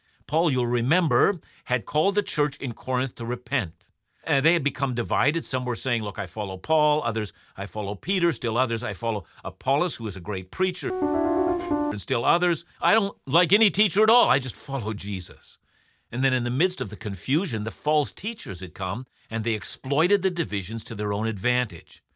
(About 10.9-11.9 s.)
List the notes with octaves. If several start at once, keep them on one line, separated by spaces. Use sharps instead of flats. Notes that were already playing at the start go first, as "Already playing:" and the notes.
Already playing: F#4
D4
E4
F4
F#4
F4
F4
D4